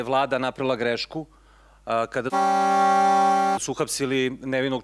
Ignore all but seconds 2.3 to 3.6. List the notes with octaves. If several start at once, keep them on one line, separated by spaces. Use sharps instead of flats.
G3 C#4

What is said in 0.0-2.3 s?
vlada napravila grešku, kada